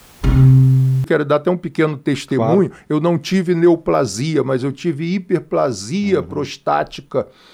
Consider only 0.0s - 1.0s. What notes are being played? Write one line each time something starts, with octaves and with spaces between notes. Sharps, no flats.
C3